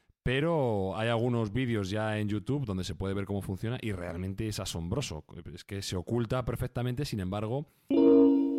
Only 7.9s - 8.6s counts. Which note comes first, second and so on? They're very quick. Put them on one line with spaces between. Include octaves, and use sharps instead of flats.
C#4 E4 A#4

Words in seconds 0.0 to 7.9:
pero hay algunos vídeos ya en YouTube donde se puede ver cómo funciona y realmente es asombroso. Es que se oculta perfectamente, sin embargo,